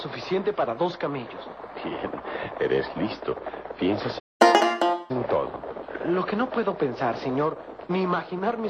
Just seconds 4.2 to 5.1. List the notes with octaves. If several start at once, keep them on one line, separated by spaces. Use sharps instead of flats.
F3 F4 A#4
G#4
A#3 F4
F3